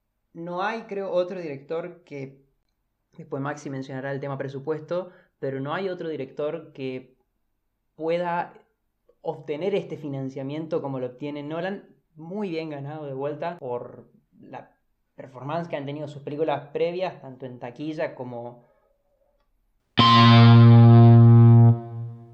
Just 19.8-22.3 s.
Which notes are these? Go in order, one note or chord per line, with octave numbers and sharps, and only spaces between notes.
A#2 C6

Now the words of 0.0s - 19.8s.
No hay, creo, otro director que, después Maxi mencionará el tema presupuesto, pero no hay otro director que pueda obtener este financiamiento como lo obtiene Nolan, muy bien ganado de vuelta por la performance que han tenido sus películas previas, tanto en taquilla como,